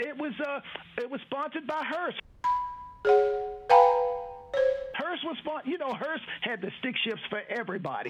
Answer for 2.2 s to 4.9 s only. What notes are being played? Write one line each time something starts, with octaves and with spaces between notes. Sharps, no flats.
B5
G#4 C#5 F#5
B4 F5 G5 G#5 A#5 B5
C5 C#5